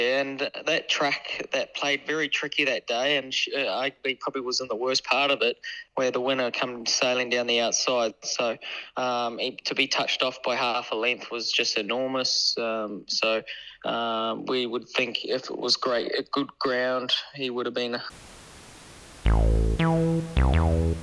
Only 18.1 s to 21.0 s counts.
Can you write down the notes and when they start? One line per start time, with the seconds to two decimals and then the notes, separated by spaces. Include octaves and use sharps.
19.25 A1
19.79 E3
20.37 C2
20.53 E2